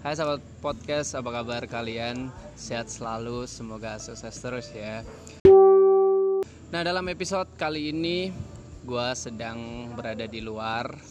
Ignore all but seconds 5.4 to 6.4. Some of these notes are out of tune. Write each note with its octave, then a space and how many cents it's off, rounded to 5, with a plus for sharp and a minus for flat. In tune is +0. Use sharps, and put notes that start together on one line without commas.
G4 -25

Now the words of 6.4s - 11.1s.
Nah dalam episode kali ini Gue sedang berada di luar.